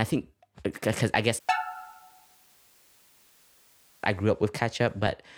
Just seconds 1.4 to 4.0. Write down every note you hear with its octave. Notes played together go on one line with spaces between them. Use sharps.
F#5 G#5 A5 E6 F6